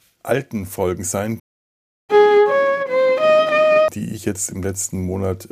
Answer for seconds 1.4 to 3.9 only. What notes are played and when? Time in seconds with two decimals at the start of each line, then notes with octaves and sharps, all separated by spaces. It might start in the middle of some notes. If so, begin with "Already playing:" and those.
2.11 G#4
2.48 C#5
2.89 C5
3.21 D#5
3.52 D#5